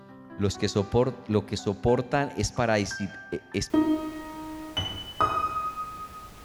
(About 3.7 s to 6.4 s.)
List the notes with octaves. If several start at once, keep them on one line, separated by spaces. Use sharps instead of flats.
D#4
F#7
D#6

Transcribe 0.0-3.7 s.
Los que soport, lo que soportan es para, es